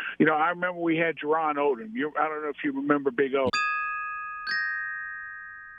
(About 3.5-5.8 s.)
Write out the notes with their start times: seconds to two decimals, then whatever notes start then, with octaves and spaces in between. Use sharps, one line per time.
3.53 D#6 G#6 D#7 E7
4.47 G6 G#6 A#6